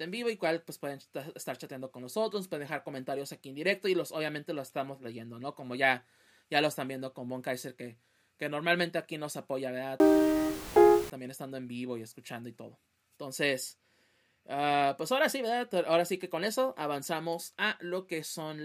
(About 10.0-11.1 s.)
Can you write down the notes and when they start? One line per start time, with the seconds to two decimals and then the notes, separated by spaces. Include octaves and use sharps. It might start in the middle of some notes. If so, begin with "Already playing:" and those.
Already playing: D#4 G4
10.76 F4 G#4